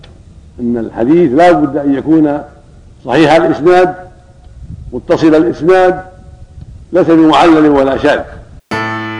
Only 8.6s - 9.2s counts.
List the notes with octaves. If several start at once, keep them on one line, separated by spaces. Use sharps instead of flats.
A2 A4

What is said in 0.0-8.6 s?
أن الحديث لا بد أن يكون صحيح الإسناد متصل الإسناد ليس بمعلل ولا شاذ.